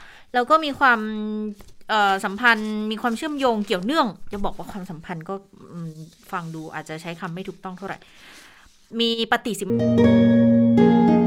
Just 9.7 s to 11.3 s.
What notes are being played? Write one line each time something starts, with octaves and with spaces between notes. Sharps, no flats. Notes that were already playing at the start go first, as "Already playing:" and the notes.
Already playing: A#2 A#3
D#5
A#4
C#5
C#3 F3 A#3 G#4
D#4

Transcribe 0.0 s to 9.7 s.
แล้วก็มีความสัมพันธ์มีความเชื่อมโยงเกี่ยวเนื่อง จะบอกว่าความสัมพันธ์ก็ฟังดูอาจจะใช้คำไม่ถูกต้องเท่าไหร่มีปฏิ